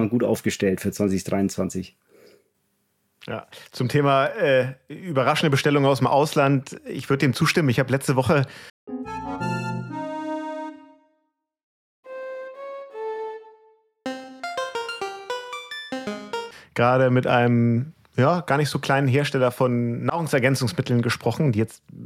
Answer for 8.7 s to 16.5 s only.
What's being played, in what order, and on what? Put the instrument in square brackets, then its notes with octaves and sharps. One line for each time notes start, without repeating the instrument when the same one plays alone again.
[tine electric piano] B3 C4 G#4
[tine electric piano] A#1 A5 [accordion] A4 G#5
[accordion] F#2 B3 C#4
[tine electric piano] B2 F3 A3 [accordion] A5 F6
[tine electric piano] C#4 [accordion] D#4
[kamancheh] C5
C#5
A4
[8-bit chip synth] C4
F5
C5
A#4
F6
G4
B4
D6
A6
C4
G#3
A#4